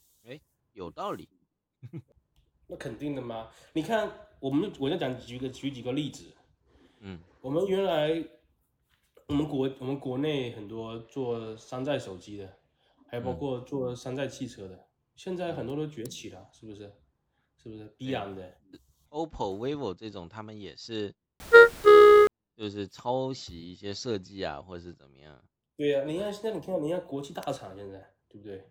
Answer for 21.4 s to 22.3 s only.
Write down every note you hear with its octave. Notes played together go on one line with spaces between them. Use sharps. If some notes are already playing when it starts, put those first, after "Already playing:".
A#4
G#4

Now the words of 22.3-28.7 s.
就是抄袭一些设计啊，或者是怎么样。对呀、你看现在你看人家国际大厂现在对不对？